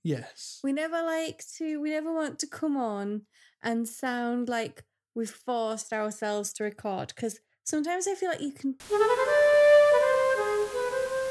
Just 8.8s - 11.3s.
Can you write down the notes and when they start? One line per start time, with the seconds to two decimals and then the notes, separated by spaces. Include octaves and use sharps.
8.90 G#4
8.99 A4
9.08 B4
9.17 C5
9.26 D5
9.93 B4
10.00 C5
10.36 G#4
10.73 B4
10.91 C5
11.10 C5